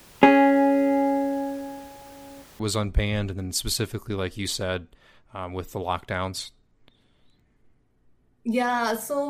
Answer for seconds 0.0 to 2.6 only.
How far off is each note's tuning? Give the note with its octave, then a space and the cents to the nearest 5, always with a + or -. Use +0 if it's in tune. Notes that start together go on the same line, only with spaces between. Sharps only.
C#4 +0 G#4 -5